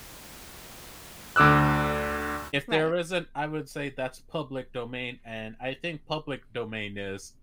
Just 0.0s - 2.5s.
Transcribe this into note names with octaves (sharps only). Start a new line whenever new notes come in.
D2 D3 D6 E6 F#6